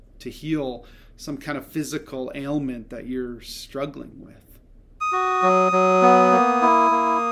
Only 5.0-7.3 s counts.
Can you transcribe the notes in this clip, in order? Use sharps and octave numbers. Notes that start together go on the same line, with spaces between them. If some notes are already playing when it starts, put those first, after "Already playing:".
Already playing: D#6
F#4
F#3
F#3
B3
A#3
E4
A#3